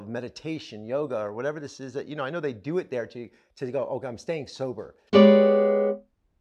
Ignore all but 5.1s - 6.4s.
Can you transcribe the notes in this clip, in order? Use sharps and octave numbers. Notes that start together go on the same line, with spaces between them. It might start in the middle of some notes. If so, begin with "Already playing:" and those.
G#3 B3 G4 B4 C#5 D5